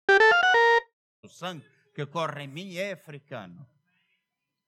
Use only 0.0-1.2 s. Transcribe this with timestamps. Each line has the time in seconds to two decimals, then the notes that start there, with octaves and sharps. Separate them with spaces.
0.09 G4
0.20 A4
0.31 F5
0.43 F#5
0.54 A#4